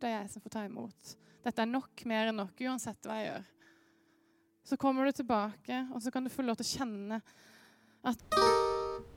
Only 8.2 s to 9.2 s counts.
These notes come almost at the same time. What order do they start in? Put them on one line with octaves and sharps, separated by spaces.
D#5 G4 A#4 A4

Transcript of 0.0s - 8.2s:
det er jeg som får ta imot. Dette er nok mer enn nok, uansett hva jeg gjør. Så kommer du tilbake, og så kan du få lov til å kjenne at